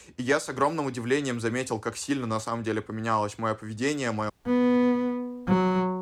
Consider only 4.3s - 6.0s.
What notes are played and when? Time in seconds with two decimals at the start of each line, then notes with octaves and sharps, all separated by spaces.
4.46 B3
5.48 F#3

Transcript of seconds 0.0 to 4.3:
и я с огромным удивлением заметил, как сильно на самом деле поменялось мое поведение, мое